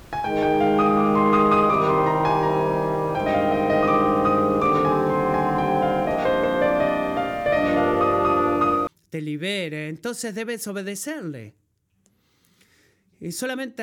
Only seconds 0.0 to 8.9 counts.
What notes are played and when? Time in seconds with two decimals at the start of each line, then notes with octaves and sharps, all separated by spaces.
0.13 G#5
0.24 G#2 D#3 G#3 G5
0.43 G5
0.60 F5
0.79 D#6
0.97 D6
1.15 C6
1.33 D#6
1.51 D#6
1.69 C2 C3 D#3 G3 D6
1.88 C6
2.06 A#5
2.25 G#5
2.43 A#5
3.15 G2 D#3 G#3 C4 G5
3.26 D#5
3.34 F5
3.52 D#5
3.70 D#5
3.83 D#6
3.88 D6
4.25 D#6
4.61 D#2 D3 G3 C4 D6
4.85 G#5
5.09 C6
5.34 G#5
5.58 G5
5.82 F5
6.07 C2 C3 F3 A#3 D4 D#5
6.25 C5
6.44 C5
6.61 D5
6.80 D#5
7.17 F5
7.46 D5
7.52 G2 F3 A#3 D4 D#5
7.76 F5
8.01 D#6
8.25 D#6
8.61 D#6